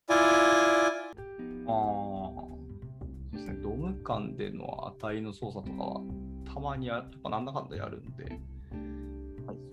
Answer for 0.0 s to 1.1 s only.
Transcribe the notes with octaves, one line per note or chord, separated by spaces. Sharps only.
E4 F4 D5 G#5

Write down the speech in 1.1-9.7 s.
ああ、そうですね。ドム間での値の操作とかは、たまにややっぱなんだかんだやるんで、はい